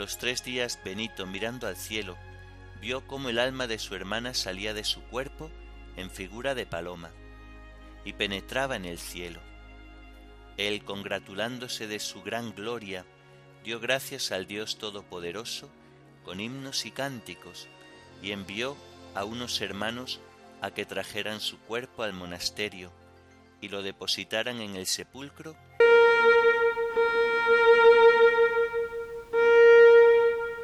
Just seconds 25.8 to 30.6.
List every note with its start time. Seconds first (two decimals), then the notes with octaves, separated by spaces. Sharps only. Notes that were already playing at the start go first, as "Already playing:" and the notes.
Already playing: A#4
26.94 A#4
29.35 A#4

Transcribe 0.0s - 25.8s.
los tres días Benito, mirando al cielo, vio cómo el alma de su hermana salía de su cuerpo en figura de paloma, y penetraba en el cielo. Él, congratulándose de su gran gloria, dio gracias al Dios Todopoderoso con himnos y cánticos, y envió a unos hermanos a que trajeran su cuerpo al monasterio y lo depositaran en el sepulcro